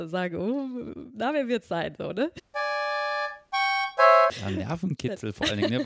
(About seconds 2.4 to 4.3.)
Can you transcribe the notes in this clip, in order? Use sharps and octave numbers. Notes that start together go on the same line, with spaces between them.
D5 G#5
G5 C#6
C5 C#5 E5 G#5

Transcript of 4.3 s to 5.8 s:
Ja, Nervenkitzel vor allen Dingen. Ne?